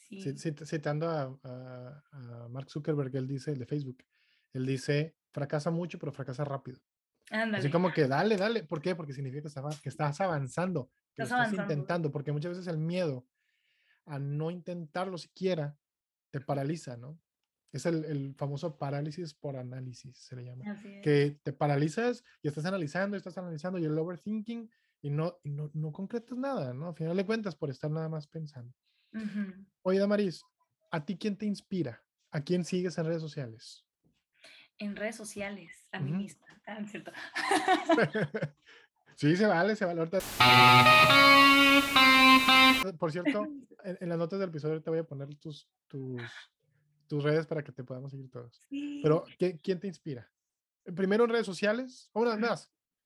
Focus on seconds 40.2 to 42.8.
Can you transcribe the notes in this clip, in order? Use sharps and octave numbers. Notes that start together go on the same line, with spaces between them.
B2
D#2 D#5
C#4
C4
C4